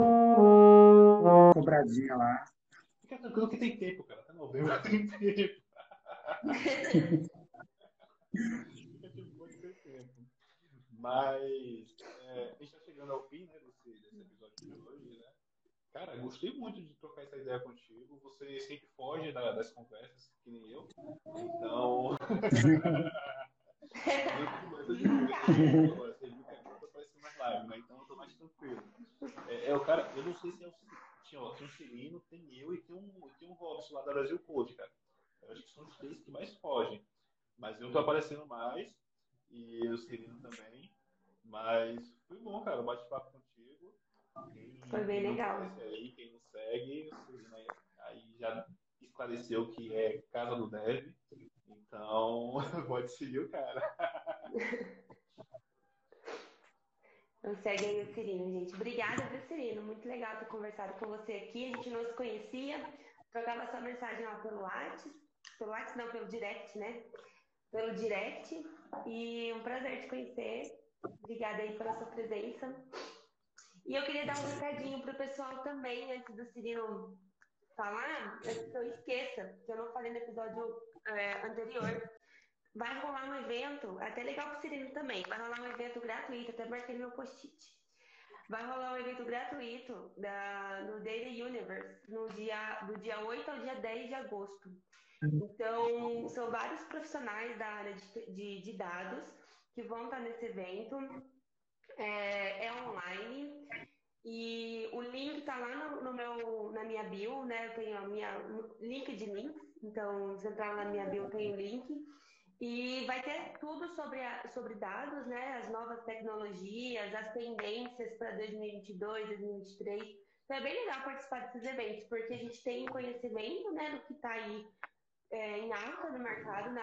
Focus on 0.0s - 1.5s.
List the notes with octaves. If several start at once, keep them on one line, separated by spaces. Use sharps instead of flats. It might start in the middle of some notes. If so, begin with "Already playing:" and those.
Already playing: A#3
G#3
F3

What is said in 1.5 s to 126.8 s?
cobradinha lá. Fica tranquilo que tem tempo, cara. Até novembro tem tempo. tempo. Mas é, a gente está chegando ao fim né, desse, desse episódio de hoje, né? Cara, gostei muito de trocar essa ideia contigo. Você sempre foge da, das conversas, que nem eu. Então. Mais live? Então eu tô mais tranquilo. É, é, o cara, eu não sei se é o. Tinha, tinha um Cirino, tem eu e tem um, tem um Robson lá da Brasil Code, cara. Eu acho que são os três que mais fogem. Mas eu tô aparecendo mais. E o Cirino também. Mas foi bom, cara, o bate-papo contigo. Quem Foi bem legal. Aí, quem não segue, né, aí já esclareceu que é Casa do Dev. Então, pode seguir o cara. Então segue aí o Cirino, gente. Obrigada, viu, Cirino? Muito legal ter conversado com você aqui. A gente não se conhecia. Trocava sua mensagem lá pelo WhatsApp. Pelo WhatsApp, não, pelo direct, né? Pelo direct. E um prazer te conhecer. Obrigada aí pela sua presença. E eu queria dar um recadinho pro pessoal também, antes do Cirino falar, antes que eu esqueça, que eu não falei no episódio é, anterior. Vai rolar um evento, até legal pro Cirino também, vai rolar um evento gratuito, até marquei no meu post-it. Vai rolar um evento gratuito da, no Daily Universe, no dia, do dia 8 ao dia 10 de agosto. Então, são vários profissionais da área de, de, de dados que vão estar nesse evento é, é online. E o link está lá no, no, meu, na minha bio, né? Eu tenho a minha link de links, então se entrar na minha bio tem o link. E vai ter tudo sobre, a, sobre dados, né? As novas tecnologias, as tendências para 2022, 2023. Então é bem legal participar desses eventos, porque a gente tem conhecimento né, do que está aí é, em alta no mercado na